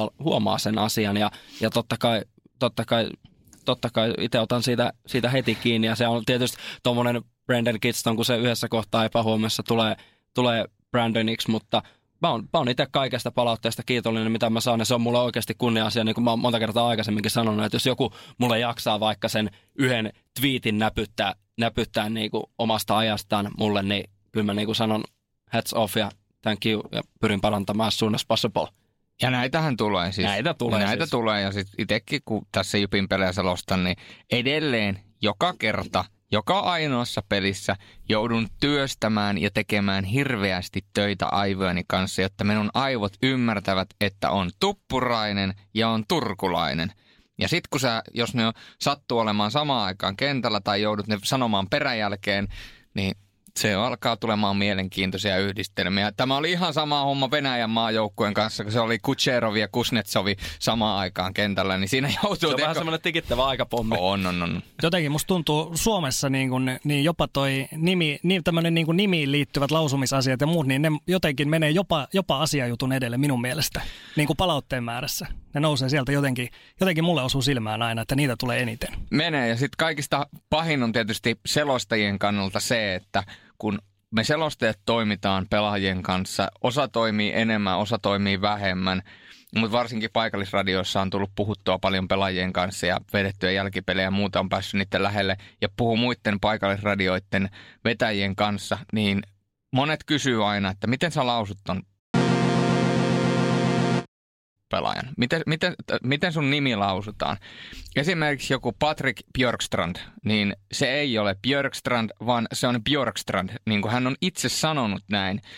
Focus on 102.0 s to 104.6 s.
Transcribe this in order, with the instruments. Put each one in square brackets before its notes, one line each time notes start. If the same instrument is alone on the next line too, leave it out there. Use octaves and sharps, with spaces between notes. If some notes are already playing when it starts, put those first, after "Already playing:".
[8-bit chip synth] C3 F3 A#3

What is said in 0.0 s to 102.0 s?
huomaa sen asian. Ja, ja totta kai, totta kai, totta kai itse otan siitä, siitä heti kiinni. Ja se on tietysti tuommoinen Brandon Kidston, kun se yhdessä kohtaa epähuomiossa tulee, tulee Brandoniksi, mutta– mä oon, mä oon itse kaikesta palautteesta kiitollinen, mitä mä saan, ja se on mulle oikeasti kunnia-asia, niin kuin mä oon monta kertaa aikaisemminkin sanonut, että jos joku mulle jaksaa vaikka sen yhden twiitin näpyttää, näpyttää niin kuin omasta ajastaan mulle, niin kyllä mä niin kuin sanon, hats off ja thank you ja pyrin parantamaan as soon as possible. Ja näitähän tulee siis. Näitä tulee näitä siis. tulee ja sitten itsekin kun tässä Jupin pelejä selostan, niin edelleen joka kerta, joka ainoassa pelissä joudun työstämään ja tekemään hirveästi töitä aivojeni kanssa, jotta minun aivot ymmärtävät, että on tuppurainen ja on turkulainen. Ja sitten kun sä, jos ne sattuu olemaan samaan aikaan kentällä tai joudut ne sanomaan peräjälkeen, niin se alkaa tulemaan mielenkiintoisia yhdistelmiä. Tämä oli ihan sama homma Venäjän maajoukkueen kanssa, kun se oli Kucherov ja Kuznetsovi samaan aikaan kentällä, niin siinä joutuu... Se on vähän semmoinen tikittävä aikapommi. On, on, on. Jotenkin musta tuntuu Suomessa niin, kuin, niin jopa toi nimi, niin tämmöinen niin kuin nimiin liittyvät lausumisasiat ja muut, niin ne jotenkin menee jopa, jopa asiajutun edelle minun mielestä, niin kuin palautteen määrässä. Ne nousee sieltä jotenkin, jotenkin mulle osuu silmään aina, että niitä tulee eniten. Menee ja sitten kaikista pahin on tietysti selostajien kannalta se, että kun me selostajat toimitaan pelaajien kanssa, osa toimii enemmän, osa toimii vähemmän, mutta varsinkin paikallisradioissa on tullut puhuttua paljon pelaajien kanssa ja vedettyä jälkipelejä ja muuta on päässyt niiden lähelle ja puhuu muiden paikallisradioiden vetäjien kanssa, niin monet kysyy aina, että miten sä lausut ton